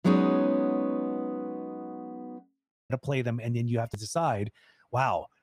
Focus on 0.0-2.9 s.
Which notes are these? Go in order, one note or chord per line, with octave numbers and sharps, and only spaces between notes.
F#3 G#3 B3 C#4 D#4